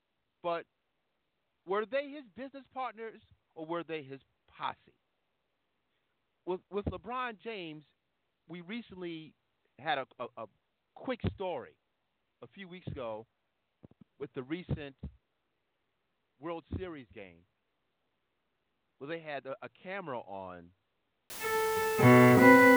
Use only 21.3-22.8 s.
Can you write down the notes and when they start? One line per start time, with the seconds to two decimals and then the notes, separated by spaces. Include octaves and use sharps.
21.42 A4
21.98 B2 A4
22.38 C4 B4